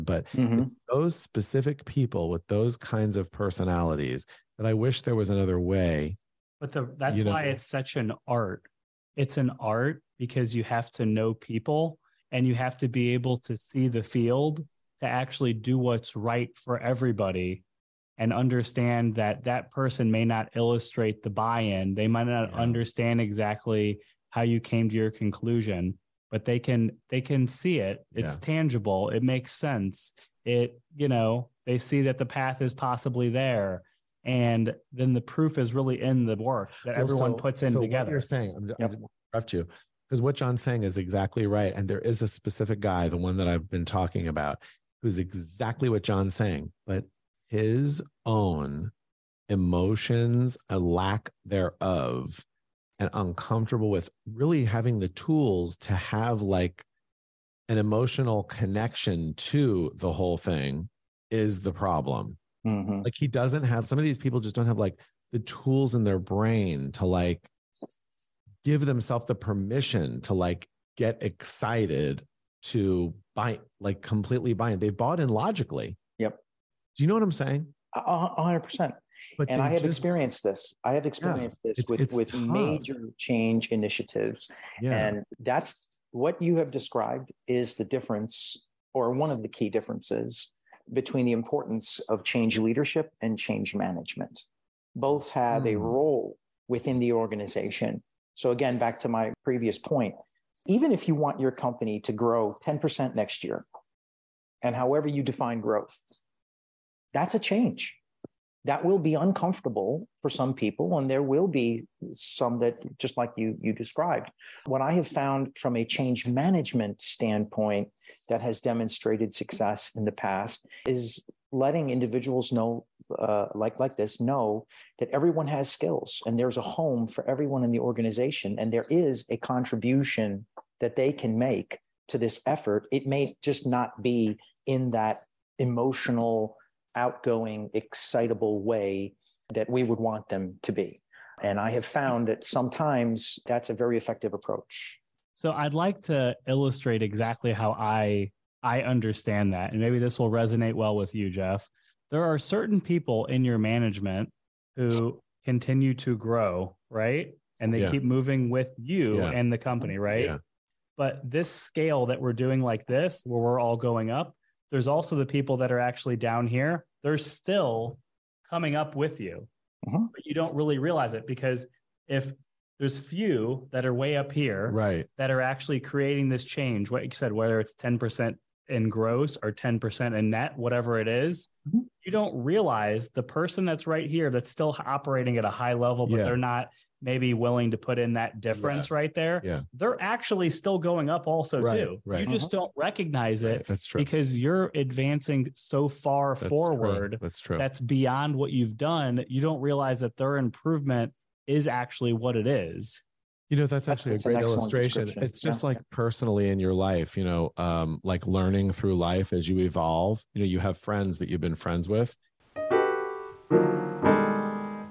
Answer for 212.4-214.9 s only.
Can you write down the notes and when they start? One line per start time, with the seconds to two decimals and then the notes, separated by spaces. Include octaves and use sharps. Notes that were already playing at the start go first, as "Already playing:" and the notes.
212.56 D#5
212.71 F#4 G4 A4 B4
213.50 D3 D#3 F3 F#3 A#3
214.02 B2 D#3 G3 G#3 A4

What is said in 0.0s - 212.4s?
but mm-hmm. those specific people with those kinds of personalities that i wish there was another way but the, that's you know, why it's such an art it's an art because you have to know people and you have to be able to see the field to actually do what's right for everybody and understand that that person may not illustrate the buy-in they might not yeah. understand exactly how you came to your conclusion but they can they can see it it's yeah. tangible it makes sense it you know they see that the path is possibly there and then the proof is really in the work that well, everyone so, puts in so together you're saying i'm, yep. Interrupt you because what john's saying is exactly right and there is a specific guy the one that i've been talking about who's exactly what John's saying, but his own emotions, a lack thereof, and uncomfortable with really having the tools to have like an emotional connection to the whole thing is the problem. Mhm. Like he doesn't have some of these people just don't have like the tools in their brain to like give themselves the permission to like get excited to buy like completely buy in. They bought in logically. Yep. Do you know what I'm saying? Hundred percent. But And I have just- experienced this. I have experienced this it's- with, with tough. major change initiatives. Yeah. And that's what you have described is the difference, or one of the key differences between the importance of change leadership and change management. Both have a Hmm. role within the organization. So, again, back to my previous point, even if you want your company to grow 10% next year, and however you define growth, that's a change. That will be uncomfortable for some people and there will be some that just like you you described. What i have found from a change management standpoint that has demonstrated success in the past is letting individuals know uh, like like this know that everyone has skills and there's a home for everyone in the organization and there is a contribution that they can make to this effort it may just not be in that emotional outgoing, excitable way that we would want them to be. And I have found that sometimes that's a very effective approach. So I'd like to illustrate exactly how I I understand that, and maybe this will resonate well with you, Jeff. There are certain people in your management who continue to grow, right? And they Yeah. keep moving with you Yeah. and the company, right? Yeah. But this scale that we're doing like this, where we're all going up, there's also the people that are actually down here. They're still coming up with you, Mhm. but you don't really realize it because if there's few that are way up here Right. that are actually creating this change, what you said, whether it's 10% in gross or 10% in net, whatever it is, Mhm. you don't realize the person that's right here that's still operating at a high level, but Yeah. they're not maybe willing to put in that difference right there. Yeah. They're actually still going up also Right, too. right. You just don't recognize it Right. That's true. because you're advancing so far That's forward True. That's true. that's beyond what you've done. You don't realize that their improvement is actually what it is. You know, that's actually That's a great illustration. It's just Yeah. like personally in your life, you know, um, like learning through life as you evolve. You know, you have friends that you've been friends with,